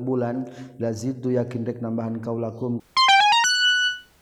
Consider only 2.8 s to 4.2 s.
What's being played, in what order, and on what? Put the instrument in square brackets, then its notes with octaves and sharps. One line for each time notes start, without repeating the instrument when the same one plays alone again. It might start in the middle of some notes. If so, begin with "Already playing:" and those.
[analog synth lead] C6
G5
G#5
A#5
F#6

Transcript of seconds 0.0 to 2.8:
bulan laziddu yakin rek nambahan kaulakum